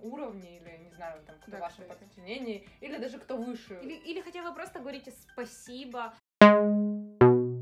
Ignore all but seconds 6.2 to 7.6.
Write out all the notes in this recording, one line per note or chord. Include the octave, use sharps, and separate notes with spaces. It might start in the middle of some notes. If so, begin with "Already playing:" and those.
G#3
B2